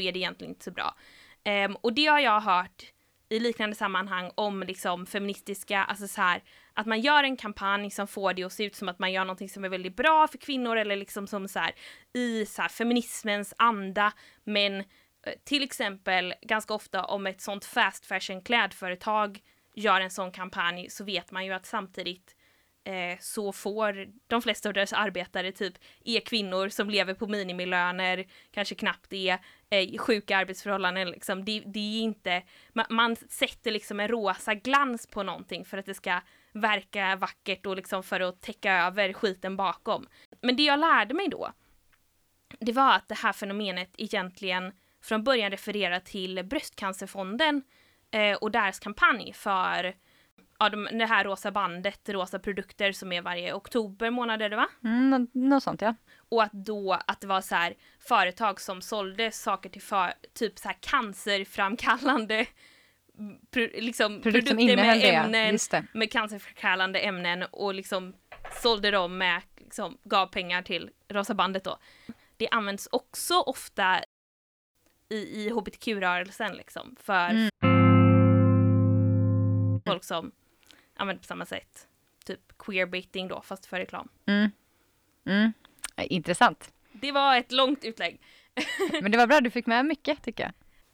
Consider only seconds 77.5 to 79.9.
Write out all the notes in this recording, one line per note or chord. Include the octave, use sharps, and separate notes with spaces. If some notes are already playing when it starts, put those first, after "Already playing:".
G#2 F3 C4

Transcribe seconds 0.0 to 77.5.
är det egentligen inte så bra. Um, och det har jag hört i liknande sammanhang om liksom feministiska, alltså så här att man gör en kampanj som får det att se ut som att man gör någonting som är väldigt bra för kvinnor eller liksom som så här i så här feminismens anda. Men eh, till exempel ganska ofta om ett sånt fast fashion klädföretag gör en sån kampanj så vet man ju att samtidigt eh, så får de flesta av deras arbetare typ är kvinnor som lever på minimilöner, kanske knappt är eh, sjuka arbetsförhållanden. Liksom. Det, det är inte, man, man sätter liksom en rosa glans på någonting för att det ska verka vackert och liksom för att täcka över skiten bakom. Men det jag lärde mig då, det var att det här fenomenet egentligen från början refererar till Bröstcancerfonden eh, och deras kampanj för ja, de, det här rosa bandet, rosa produkter som är varje oktober månad är det va? Mm, nå- något sånt ja. Och att då att det var så här företag som sålde saker till för, typ så här cancerframkallande pro, liksom, Produkt produkter med ämnen med cancerframkallande ämnen och liksom sålde dem med, liksom, gav pengar till Rosa bandet då. Det används också ofta i, i hbtq-rörelsen liksom, för Mm.